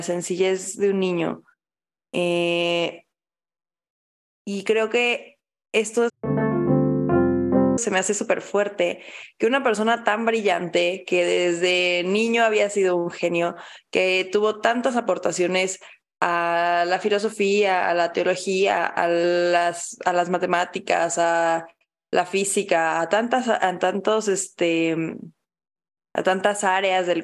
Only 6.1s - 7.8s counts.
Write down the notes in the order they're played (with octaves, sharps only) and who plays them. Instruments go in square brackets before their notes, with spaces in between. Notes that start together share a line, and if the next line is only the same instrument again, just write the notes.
[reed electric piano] D2 D3 G3 A3 C4 A4
A3 A4
F4
D2 D3 G3 C4
F2 C3 G3 C4 F4
C3 G3 C4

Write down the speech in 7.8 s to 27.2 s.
se me hace súper fuerte, que una persona tan brillante, que desde niño había sido un genio, que tuvo tantas aportaciones a la filosofía, a la teología, a las, a las matemáticas, a la física, a tantas, a tantos, este, a tantas áreas del